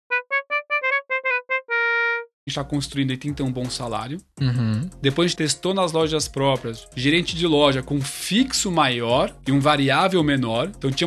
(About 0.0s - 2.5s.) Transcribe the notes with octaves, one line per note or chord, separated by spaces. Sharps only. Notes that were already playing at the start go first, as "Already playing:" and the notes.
B4
C#5
D5
D5
C5
C#5
C5
C5
B4
C5
A#4